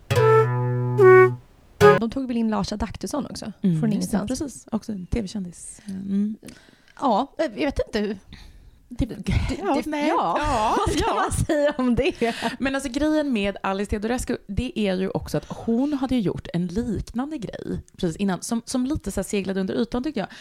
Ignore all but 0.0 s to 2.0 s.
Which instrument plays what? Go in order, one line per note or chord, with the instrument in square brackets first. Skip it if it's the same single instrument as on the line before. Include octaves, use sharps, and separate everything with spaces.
[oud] C#3
[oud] B2 [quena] A4 B4
[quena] G#4
F#4
[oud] D3 F#3 [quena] G#4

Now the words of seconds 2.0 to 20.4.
De tog väl in Lars Adaktusson också? Mm, från ingenstans. Precis, också en tv-kändis. Mm. Ja, jag vet inte. Det, ja, det- nej. ja. ja, Vad ska ja. man säga om det? Men alltså grejen med Alice Teodorescu, det är ju också att hon hade gjort en liknande grej precis innan, som, som lite så seglade under ytan tycker jag.